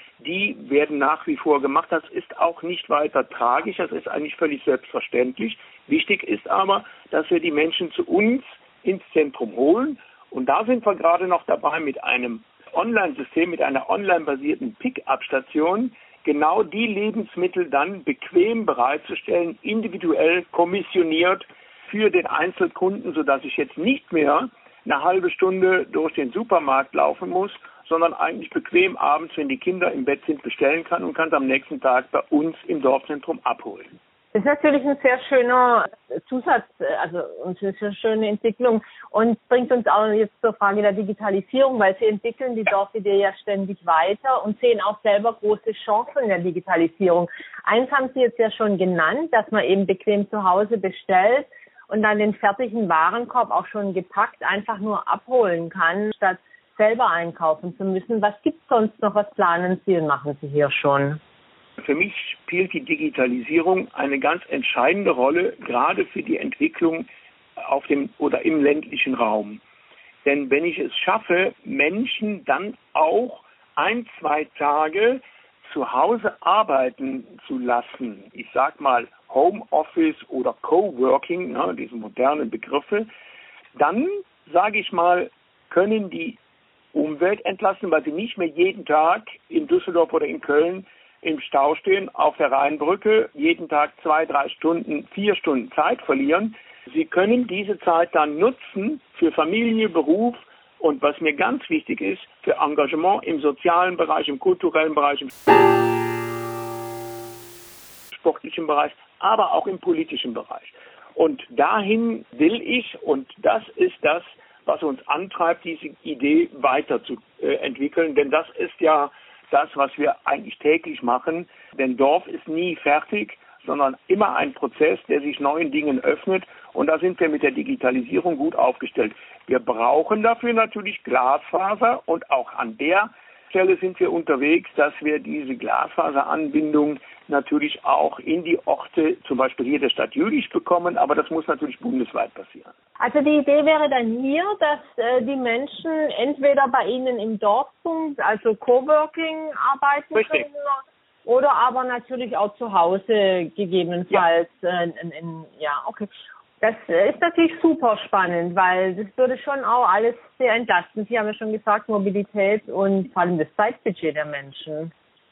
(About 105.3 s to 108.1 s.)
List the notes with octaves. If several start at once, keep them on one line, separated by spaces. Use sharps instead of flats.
A#2 G4 G#4 A5 A#5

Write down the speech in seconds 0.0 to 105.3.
die werden nach wie vor gemacht. Das ist auch nicht weiter tragisch, das ist eigentlich völlig selbstverständlich. Wichtig ist aber, dass wir die Menschen zu uns ins Zentrum holen. Und da sind wir gerade noch dabei mit einem Online-System, mit einer online-basierten Pick-up-Station, genau die Lebensmittel dann bequem bereitzustellen, individuell kommissioniert für den Einzelkunden, sodass ich jetzt nicht mehr eine halbe Stunde durch den Supermarkt laufen muss, sondern eigentlich bequem abends, wenn die Kinder im Bett sind, bestellen kann und kann es am nächsten Tag bei uns im Dorfzentrum abholen. Das ist natürlich ein sehr schöner Zusatz, also eine sehr schöne Entwicklung und bringt uns auch jetzt zur Frage der Digitalisierung, weil Sie entwickeln die Dorfidee ja ständig weiter und sehen auch selber große Chancen in der Digitalisierung. Eins haben Sie jetzt ja schon genannt, dass man eben bequem zu Hause bestellt und dann den fertigen Warenkorb auch schon gepackt einfach nur abholen kann, statt selber einkaufen zu müssen. Was gibt es sonst noch? Was planen Sie und machen Sie hier schon? Für mich spielt die Digitalisierung eine ganz entscheidende Rolle, gerade für die Entwicklung auf dem oder im ländlichen Raum. Denn wenn ich es schaffe, Menschen dann auch ein, zwei Tage zu Hause arbeiten zu lassen, ich sag mal Homeoffice oder Coworking, ne, diese modernen Begriffe, dann sage ich mal, können die Umwelt entlasten, weil sie nicht mehr jeden Tag in Düsseldorf oder in Köln im Stau stehen auf der Rheinbrücke, jeden Tag zwei, drei Stunden, vier Stunden Zeit verlieren. Sie können diese Zeit dann nutzen für Familie, Beruf und was mir ganz wichtig ist, für Engagement im sozialen Bereich, im kulturellen Bereich, im